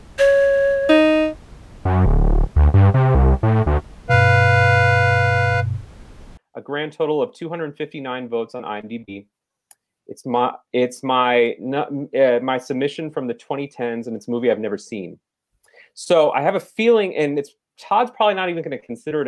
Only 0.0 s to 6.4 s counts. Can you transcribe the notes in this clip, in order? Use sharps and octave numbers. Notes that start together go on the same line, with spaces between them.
C#5
D#4
F#2
D1
D2
G2
C3
C2
A2
D2
G2 B2 B4 F5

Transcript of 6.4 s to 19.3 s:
a grand total of 259 votes on IMDb. It's my it's my uh, my submission from the 2010s, and it's a movie I've never seen. So I have a feeling, and it's Todd's probably not even going to consider it